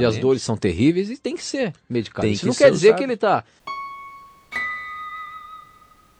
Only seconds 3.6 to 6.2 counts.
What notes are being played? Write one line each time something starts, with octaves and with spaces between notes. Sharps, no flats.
C#6
D#6 B6 C#7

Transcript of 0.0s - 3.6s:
onde as dores são terríveis e tem que ser medicado. Tem Isso não quer dizer usado. que ele está